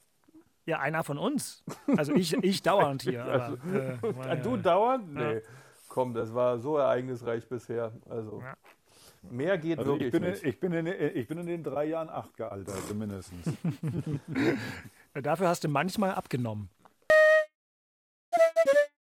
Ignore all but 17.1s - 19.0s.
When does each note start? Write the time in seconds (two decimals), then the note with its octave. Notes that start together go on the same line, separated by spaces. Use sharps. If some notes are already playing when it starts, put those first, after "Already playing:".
Already playing: D#5
18.33 F5
18.38 E5
18.56 E5
18.66 C#5
18.74 D5